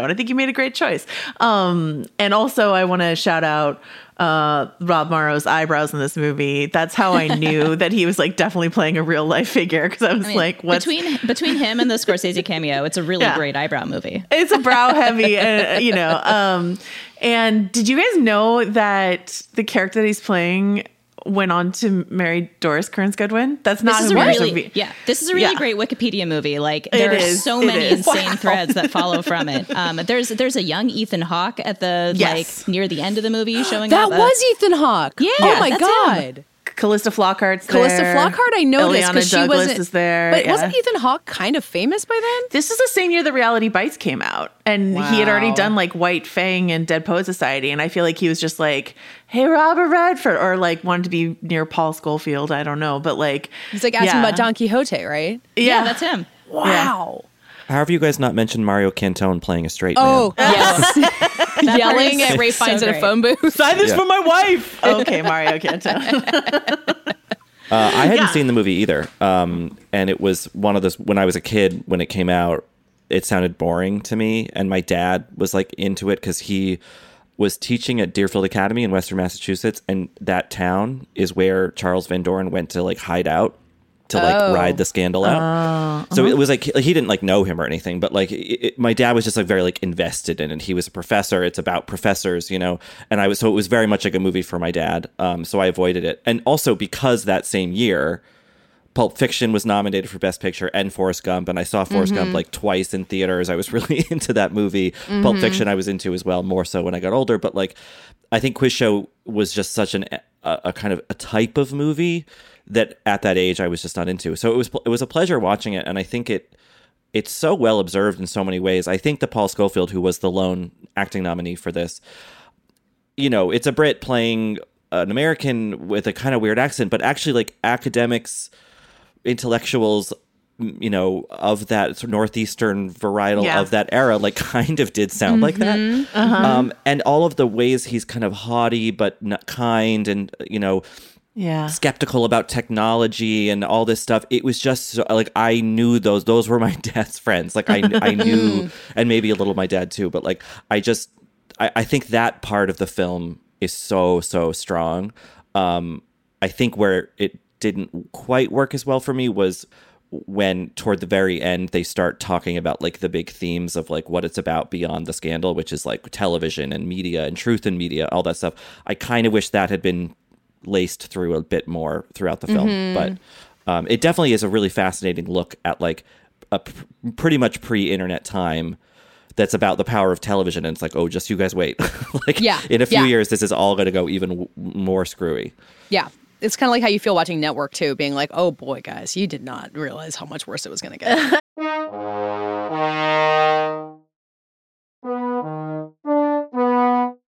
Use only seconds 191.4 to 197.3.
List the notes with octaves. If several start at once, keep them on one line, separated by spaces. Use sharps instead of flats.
D#4
G#2
D#3
B3
D#3
D4
B3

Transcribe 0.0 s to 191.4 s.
And i think you made a great choice. Um and also i want to shout out uh, Rob Morrow's eyebrows in this movie. That's how I knew that he was like definitely playing a real life figure because I was I mean, like, what between between him and the Scorsese cameo? It's a really yeah. great eyebrow movie. It's a brow heavy, uh, you know. Um, and did you guys know that the character that he's playing went on to marry Doris Kearns Goodwin. That's not this is a really, yeah. This is a really yeah. great Wikipedia movie. Like there it are is. so it many is. insane wow. threads that follow from it. Um, there's there's a young Ethan Hawke at the yes. like near the end of the movie showing that up. That was Ethan Hawke. Yeah. Oh my god. Him. Calista Flockhart's Calista there. Flockhart, I noticed Illeana because she Douglas wasn't. is there. but yeah. wasn't Ethan Hawke kind of famous by then? This is the same year that Reality Bites came out, and he had already done like White Fang and Dead Poet Society, and I feel like he was just like, "Hey, Robert Redford," or like wanted to be near Paul Scofield. I don't know, but like He's like asking yeah. about Don Quixote, right? Yeah, that's him. Wow. How have you guys not mentioned Mario Cantone playing a straight Oh man? yes, yelling at Ralph so Fiennes in a phone booth. Sign this Yeah. for my wife. okay, Mario Canto. Uh, I hadn't Yeah. seen the movie either, um, and it was one of those when I was a kid when it came out. It sounded boring to me, and my dad was like into it because he was teaching at Deerfield Academy in Western Massachusetts, and that town is where Charles Van Doren went to like hide out to like Oh. ride the scandal out. so it was like he didn't like know him or anything, but like it, it- my dad was just like very like invested in it. He was a professor. It's about professors, you know, and I was so it was very much like a movie for my dad. Um, so I avoided it, and also because that same year. Pulp Fiction was nominated for Best Picture and Forrest Gump, and I saw Forrest Gump mm-hmm. like twice in theaters. I was really into that movie. Pulp mm-hmm. Fiction I was into as well, more so when I got older. But like, I think Quiz Show was just such an a, a kind of a type of movie that at that age I was just not into. So it was it was a pleasure watching it, and I think it it's so well observed in so many ways. I think that Paul Scofield, who was the lone acting nominee for this, you know, it's a Brit playing an American with a kind of weird accent, but actually like academics, intellectuals, you know, of that sort of northeastern varietal Yeah. of that era, like kind of did sound like that. Um, and all of the ways he's kind of haughty but not kind, and you know, yeah, skeptical about technology and all this stuff. It was just so, like I knew those; those were my dad's friends. Like I, I knew, and maybe a little my dad too. But like I just, I, I think that part of the film is so so strong. Um, I think where it didn't quite work as well for me was when toward the very end they start talking about like the big themes of like what it's about beyond the scandal which is like television and media and truth in media all that stuff i kind of wish that had been laced through a bit more throughout the film but um, it definitely is a really fascinating look at like a pretty much pre-internet time that's about the power of television and it's like oh just you guys wait like Yeah, in a few yeah. years this is all going to go even w- more screwy Yeah. It's kind of like how you feel watching Network too, being like, "Oh boy, guys, you did not realize how much worse it was going to get."